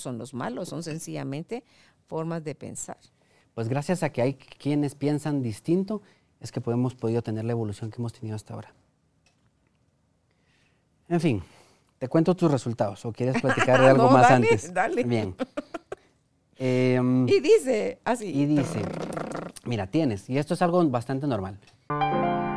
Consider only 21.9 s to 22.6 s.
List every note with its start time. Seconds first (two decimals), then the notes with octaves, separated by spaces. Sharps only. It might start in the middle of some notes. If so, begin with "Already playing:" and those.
Already playing: D3 D6
22.01 G5
22.12 F3 G#3 C4
22.23 F5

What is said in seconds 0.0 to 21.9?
son los malos, son sencillamente formas de pensar. Pues gracias a que hay quienes piensan distinto, es que hemos podido tener la evolución que hemos tenido hasta ahora. En fin, te cuento tus resultados o quieres platicar de algo más antes. Dale. Bien. Y dice así. Y dice, mira, tienes, y esto es algo bastante normal,